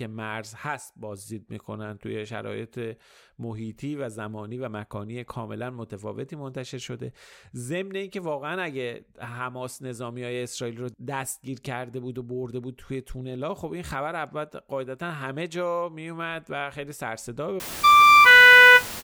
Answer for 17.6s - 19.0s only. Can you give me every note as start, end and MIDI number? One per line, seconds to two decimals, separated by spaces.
17.83 18.24 86
18.25 18.76 71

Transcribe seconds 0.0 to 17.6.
مرز هست بازدید می‌کنن. توی شرایط محیطی و زمانی و مکانی کاملا متفاوتی منتشر شده. ضمن اینکه واقعا اگه حماس نظامی های اسرائیل رو دستگیر کرده بود و برده بود توی تونل ها خب این خبر اول قاعدتا همه جا میومد و خیلی سرصدا به